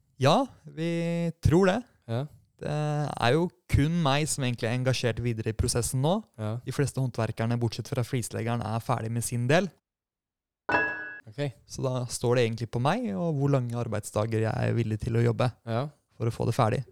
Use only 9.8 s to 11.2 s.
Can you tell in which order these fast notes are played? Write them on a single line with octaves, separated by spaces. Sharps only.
F#6 E7 G#6